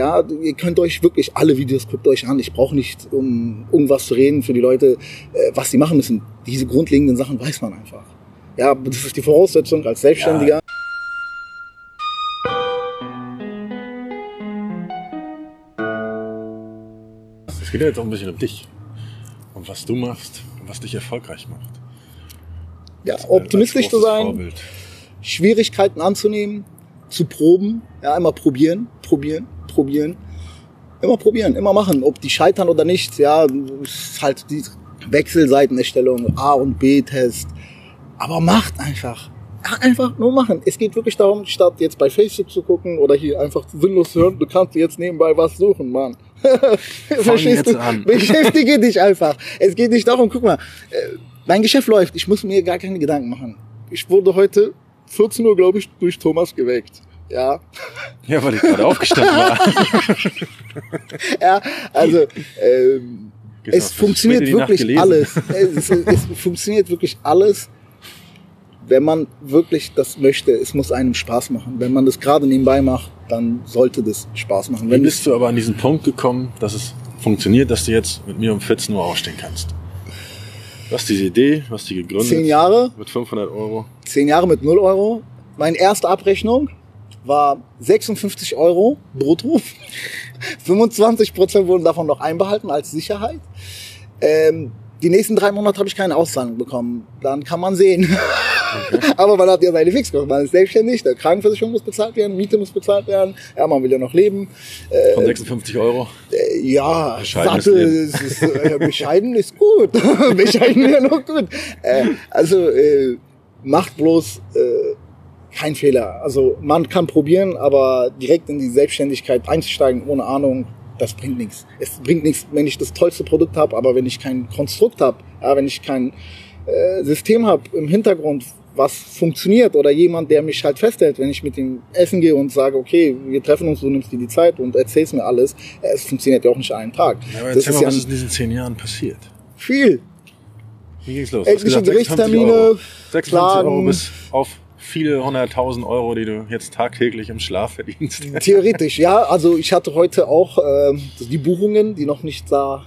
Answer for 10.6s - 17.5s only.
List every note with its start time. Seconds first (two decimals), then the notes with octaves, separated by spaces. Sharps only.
10.68 F6
11.99 D#6
12.45 B4 G5 D6
13.01 B2
13.40 G#3
13.71 B3
14.11 G#4
14.40 G#3
14.70 F3
14.90 F#5
15.13 D#4
15.78 A2 F#5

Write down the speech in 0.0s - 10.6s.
Ja, ihr könnt euch wirklich alle Videos guckt euch an. Ich brauche nicht um irgendwas zu reden für die Leute, äh, was sie machen müssen. Diese grundlegenden Sachen weiß man einfach. Ja, das ist die Voraussetzung als Selbstständiger.